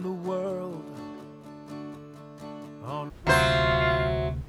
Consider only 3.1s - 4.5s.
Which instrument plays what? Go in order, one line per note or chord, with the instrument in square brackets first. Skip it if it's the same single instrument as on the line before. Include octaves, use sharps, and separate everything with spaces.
[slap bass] D2 C3 [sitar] F#3 C5 [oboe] F4 [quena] E5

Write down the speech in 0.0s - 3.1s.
the world, on